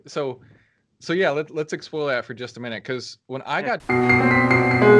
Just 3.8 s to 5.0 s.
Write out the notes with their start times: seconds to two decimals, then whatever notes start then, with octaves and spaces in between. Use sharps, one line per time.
3.89 B2 C7
4.09 C7
4.20 C4
4.31 B6
4.50 B2 C7
4.71 C7
4.82 G#3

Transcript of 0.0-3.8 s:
So so yeah, let, let's explore that for just a minute because when I Yeah, got